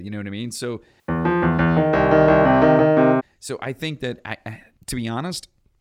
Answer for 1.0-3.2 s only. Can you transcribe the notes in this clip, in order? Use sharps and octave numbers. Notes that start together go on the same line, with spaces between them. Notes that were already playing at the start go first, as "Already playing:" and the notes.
E2
F3
E2
E2
D#3
C2
D#3
C2
C3
D#3
D#3
C3